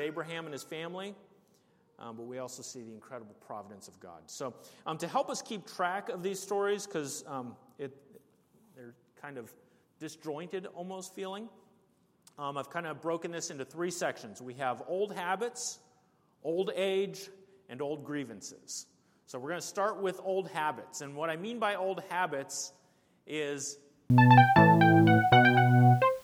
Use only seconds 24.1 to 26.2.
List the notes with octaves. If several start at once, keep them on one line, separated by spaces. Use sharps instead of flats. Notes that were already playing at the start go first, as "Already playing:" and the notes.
Already playing: B2
A5
A5
G5
A2 E3 A5
G5
F#5
B2 F#5
G5
F#5
C5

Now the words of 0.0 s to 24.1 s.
Abraham and his family, um, but we also see the incredible providence of God. So, um, to help us keep track of these stories, because um, they're kind of disjointed almost feeling, um, I've kind of broken this into three sections. We have old habits, old age, and old grievances. So we're going to start with old habits. And what I mean by old habits is